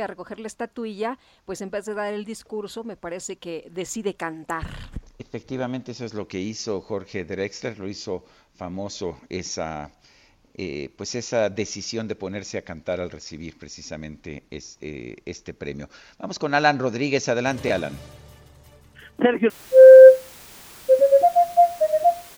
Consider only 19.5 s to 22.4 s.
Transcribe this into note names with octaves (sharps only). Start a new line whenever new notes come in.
C5
C5
C#5
C#5
F5
F5
F5
D#5
D#5
F5